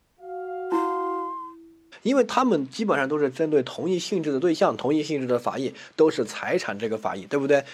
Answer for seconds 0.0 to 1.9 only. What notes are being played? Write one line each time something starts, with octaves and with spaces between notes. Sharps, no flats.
F#4 F5
E4 C6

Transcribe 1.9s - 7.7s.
因为他们基本上都是针对同一性质的对象，同一性质的法益，都是财产这个法益，对不对？